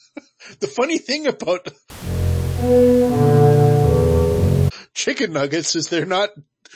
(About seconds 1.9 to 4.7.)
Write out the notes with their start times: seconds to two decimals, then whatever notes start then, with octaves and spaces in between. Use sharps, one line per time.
2.03 F1
2.59 B3
3.10 A#2 D3
3.82 E2
4.32 F#1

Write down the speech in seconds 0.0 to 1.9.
the funny thing about